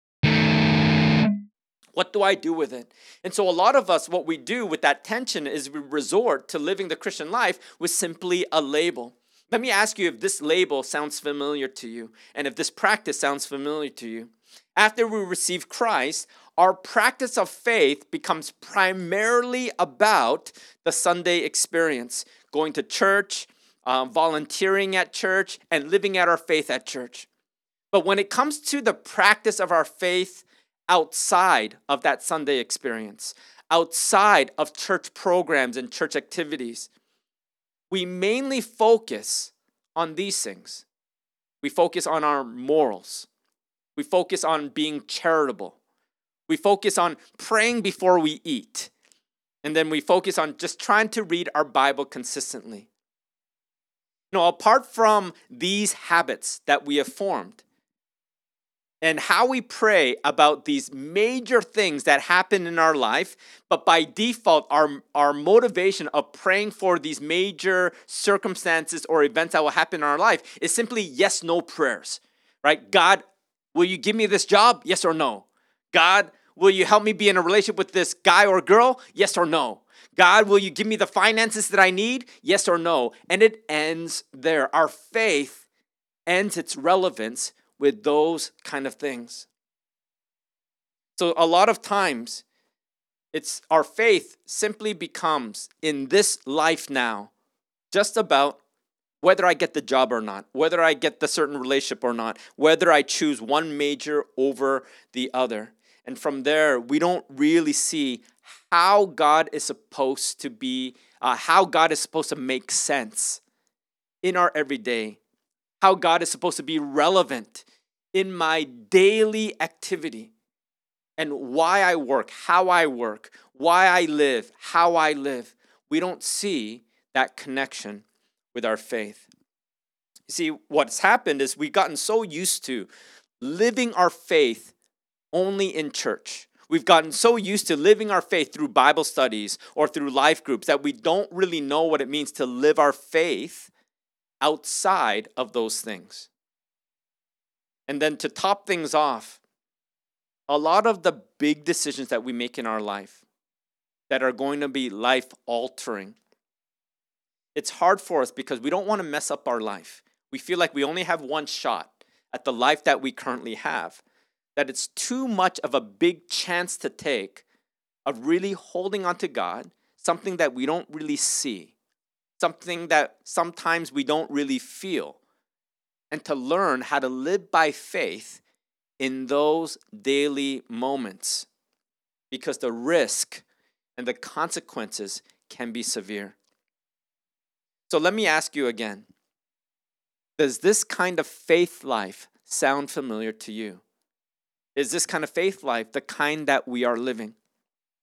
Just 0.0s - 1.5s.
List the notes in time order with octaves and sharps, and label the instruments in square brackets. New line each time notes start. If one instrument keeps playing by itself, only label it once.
[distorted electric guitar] D#3 A3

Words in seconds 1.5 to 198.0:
What do I do with it? And so, a lot of us, what we do with that tension is we resort to living the Christian life with simply a label. Let me ask you if this label sounds familiar to you and if this practice sounds familiar to you. After we receive Christ, our practice of faith becomes primarily about the Sunday experience, going to church, um, volunteering at church, and living out our faith at church. But when it comes to the practice of our faith outside of that Sunday experience, outside of church programs and church activities, we mainly focus on these things. We focus on our morals. We focus on being charitable. We focus on praying before we eat. And then we focus on just trying to read our Bible consistently. Know, apart from these habits that we have formed, and how we pray about these major things that happen in our life, but by default, our, our motivation of praying for these major circumstances or events that will happen in our life is simply yes no prayers, right? God, will you give me this job? Yes or no? God, will you help me be in a relationship with this guy or girl? Yes or no? God, will you give me the finances that I need? Yes or no? And it ends there. Our faith ends its relevance with those kind of things. So a lot of times it's our faith simply becomes in this life now just about whether I get the job or not, whether I get the certain relationship or not, whether I choose one major over the other. And from there, we don't really see how God is supposed to be, uh, how God is supposed to make sense in our everyday, how God is supposed to be relevant in my daily activity, and why I work, how I work, why I live, how I live. We don't see that connection with our faith. You see, what's happened is we've gotten so used to living our faith only in church. We've gotten so used to living our faith through Bible studies or through life groups that we don't really know what it means to live our faith outside of those things. And then to top things off, a lot of the big decisions that we make in our life that are going to be life altering, it's hard for us because we don't want to mess up our life. We feel like we only have one shot at the life that we currently have that it's too much of a big chance to take of really holding on to God, something that we don't really see, something that sometimes we don't really feel, and to learn how to live by faith in those daily moments because the risk and the consequences can be severe. So let me ask you again Does this kind of faith life sound familiar to you? Is this kind of faith life the kind that we are living?